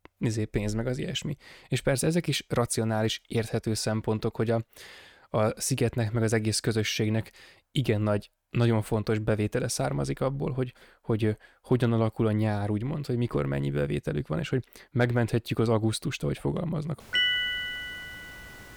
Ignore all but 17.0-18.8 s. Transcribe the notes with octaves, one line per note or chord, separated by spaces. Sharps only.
F#6 B6 F#7